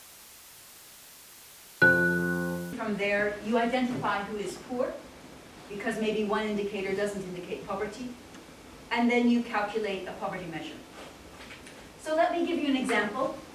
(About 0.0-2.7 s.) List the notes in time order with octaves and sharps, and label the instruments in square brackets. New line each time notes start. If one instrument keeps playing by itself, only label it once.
[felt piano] F2 F3 [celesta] F#6